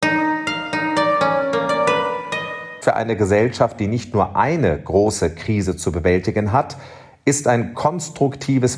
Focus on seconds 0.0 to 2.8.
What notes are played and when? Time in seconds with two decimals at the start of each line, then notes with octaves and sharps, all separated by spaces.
0.03 D#4
0.47 F5
0.73 D#4
0.97 D5
1.21 C#4
1.53 A#3
1.69 D5
1.87 B4
2.32 D#5